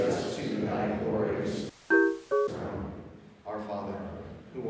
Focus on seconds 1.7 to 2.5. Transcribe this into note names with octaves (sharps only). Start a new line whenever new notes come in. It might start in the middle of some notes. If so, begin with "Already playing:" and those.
E4 G4 A#4 G6
G#4 C#5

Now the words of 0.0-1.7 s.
us to thy glorious